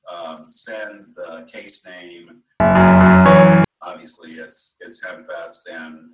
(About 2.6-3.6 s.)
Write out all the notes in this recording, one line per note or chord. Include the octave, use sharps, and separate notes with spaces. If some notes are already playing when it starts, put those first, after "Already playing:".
Already playing: F#1 E5
F#2
F#2
E3 C#5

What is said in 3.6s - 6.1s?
obviously it's it's Hempfest and